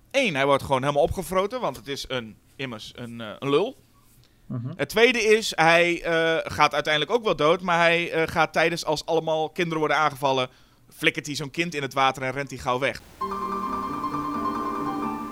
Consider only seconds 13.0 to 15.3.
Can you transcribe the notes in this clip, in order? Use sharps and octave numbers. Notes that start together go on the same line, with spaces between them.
G3 C6
D6
G3 C6
D6
F2 C6
D6
C6
D3 D6
C6
D3 D6
C6
F1 D6
C6
F1 D6
C6
D3 D6
G5 C6
D2 A5 D6